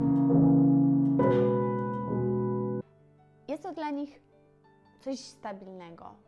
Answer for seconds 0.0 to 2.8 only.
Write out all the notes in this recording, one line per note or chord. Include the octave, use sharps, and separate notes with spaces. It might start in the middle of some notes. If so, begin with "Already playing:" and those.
Already playing: C#3 E3 A#3
C#3 E3 A#3
B2 G#3 B4
B2 G#3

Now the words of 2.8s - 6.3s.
Jest to dla nich coś stabilnego,